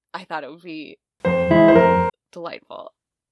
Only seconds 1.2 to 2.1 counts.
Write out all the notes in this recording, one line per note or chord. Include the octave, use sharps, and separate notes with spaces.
F2 C5
E3 G#3 E4
C5
F2 A#4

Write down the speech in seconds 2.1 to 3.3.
delightful.